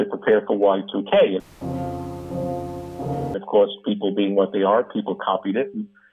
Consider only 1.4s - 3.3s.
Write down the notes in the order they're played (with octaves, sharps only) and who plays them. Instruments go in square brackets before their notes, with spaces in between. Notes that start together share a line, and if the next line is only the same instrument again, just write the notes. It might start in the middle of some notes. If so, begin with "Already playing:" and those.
[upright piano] F2 C#3 F3
F2 C#3 F3
F1 D#2 C#3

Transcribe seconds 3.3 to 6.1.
And of course, people being what they are, people copied it and